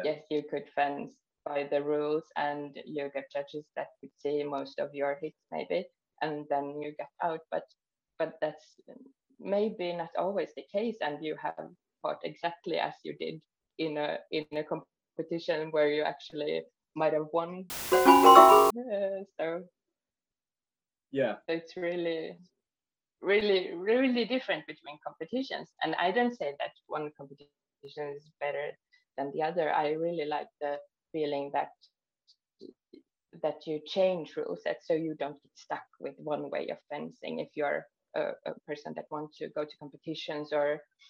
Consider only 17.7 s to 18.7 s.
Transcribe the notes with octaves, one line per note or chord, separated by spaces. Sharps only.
F#4 C5 F#5
C#4 F4 F#4 G#5 B5
F#4 A#4 G5 C6
E4 F#4 E5 G5 C#6 E6
G#4 B5